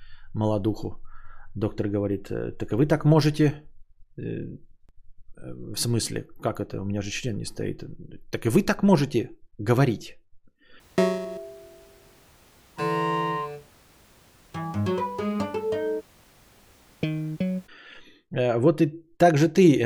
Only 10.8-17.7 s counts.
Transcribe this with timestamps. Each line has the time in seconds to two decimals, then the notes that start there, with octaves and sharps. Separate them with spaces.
10.98 F#3 F4 G4 E5
12.79 D3 E3 A#5 C6
14.54 E3
14.74 G#2
14.86 F#3
14.98 B4
15.18 G#3
15.40 D4
15.54 A4
15.72 D#4
17.03 D#3
17.40 F#3